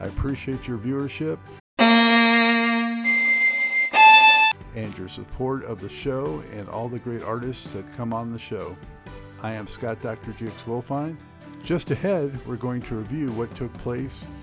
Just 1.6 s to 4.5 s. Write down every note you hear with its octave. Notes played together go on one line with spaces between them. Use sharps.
A#3
C7
A5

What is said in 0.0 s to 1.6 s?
I appreciate your viewership